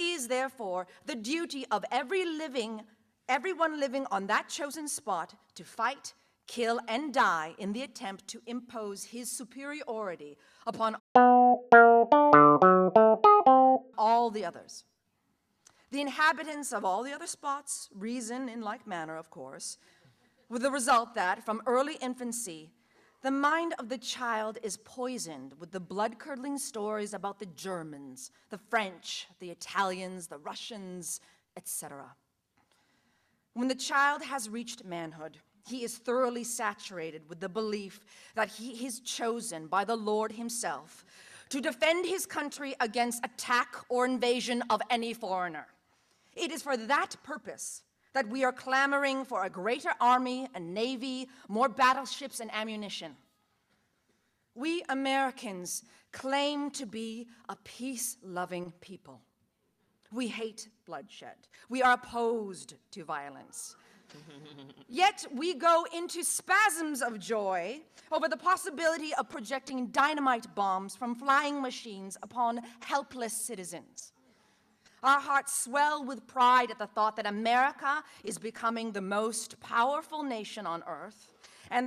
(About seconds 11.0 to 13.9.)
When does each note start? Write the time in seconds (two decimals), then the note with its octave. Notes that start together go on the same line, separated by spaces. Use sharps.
11.15 B3
11.72 A#3
12.12 D4
12.33 D3
12.62 F#3
12.96 A3
13.24 G#4
13.46 C4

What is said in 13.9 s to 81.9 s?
all the others. The inhabitants of all the other spots reason in like manner, of course, with the result that, from early infancy, the mind of the child is poisoned with the blood curdling stories about the Germans, the French, the Italians, the Russians, etc. When the child has reached manhood, he is thoroughly saturated with the belief that he is chosen by the Lord Himself to defend his country against attack or invasion of any foreigner. It is for that purpose that we are clamoring for a greater army and navy, more battleships and ammunition. We Americans claim to be a peace loving people. We hate bloodshed. We are opposed to violence. Yet we go into spasms of joy over the possibility of projecting dynamite bombs from flying machines upon helpless citizens. Our hearts swell with pride at the thought that America is becoming the most powerful nation on earth and